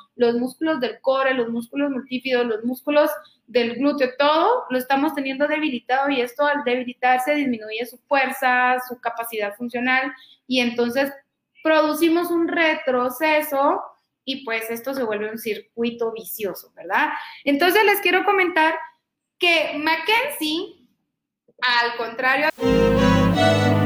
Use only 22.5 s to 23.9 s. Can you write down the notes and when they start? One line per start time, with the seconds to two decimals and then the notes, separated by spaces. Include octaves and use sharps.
22.61 G#1 G#2 F3 G#3 C4 A#4 C5
22.97 B4 C#5
23.35 G#2 D#3 G#3 B3 D4 E5 F#5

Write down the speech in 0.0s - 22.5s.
los músculos del core, los músculos multífidos, los músculos del glúteo, todo lo estamos teniendo debilitado y esto al debilitarse disminuye su fuerza, su capacidad funcional y entonces producimos un retroceso y pues esto se vuelve un circuito vicioso, ¿verdad? Entonces les quiero comentar que Mackenzie, al contrario